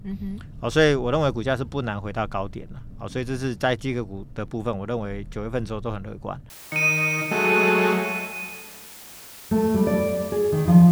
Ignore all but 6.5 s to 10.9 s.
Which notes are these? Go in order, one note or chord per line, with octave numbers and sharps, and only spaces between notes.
D#3 C#7 D#7
F#3 G#3 A3
A3
G3
D5
G#4
D#3
F3